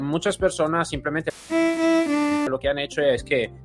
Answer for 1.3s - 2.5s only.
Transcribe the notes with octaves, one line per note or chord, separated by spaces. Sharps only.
E4
E4
D4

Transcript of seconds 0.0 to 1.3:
muchas personas simplemente